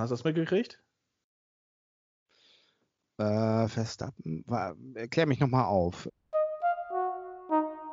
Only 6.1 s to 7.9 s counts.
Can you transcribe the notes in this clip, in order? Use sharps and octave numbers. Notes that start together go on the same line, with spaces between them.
D#5
F5
F#4
D#4